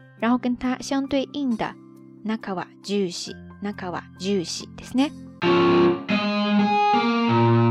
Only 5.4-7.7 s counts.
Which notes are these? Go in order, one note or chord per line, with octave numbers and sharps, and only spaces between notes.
F3 C#4
G#3 D#5
G#4
A#3
A#2